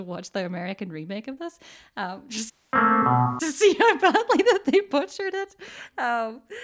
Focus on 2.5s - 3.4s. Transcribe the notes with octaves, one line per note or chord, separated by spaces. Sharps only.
A3 A#3 C4
B2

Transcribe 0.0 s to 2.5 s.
watch the American remake of this, um, just